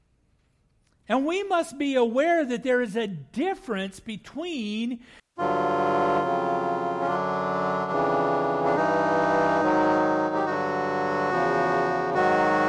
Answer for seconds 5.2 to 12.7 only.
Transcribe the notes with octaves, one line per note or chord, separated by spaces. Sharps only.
G2 D3 F#3 F4
F2 C#3 F#3
C#4
F#2 D3 F#3 D4
F2 C#3 E3
D4
G2 E3 D#4
G#2 D#3 F#3
G4
G2 D3 F#3 F#4
E2 C#3 F3
G#2 D#3 F#3 F#4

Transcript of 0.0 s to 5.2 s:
And we must be aware that there is a difference between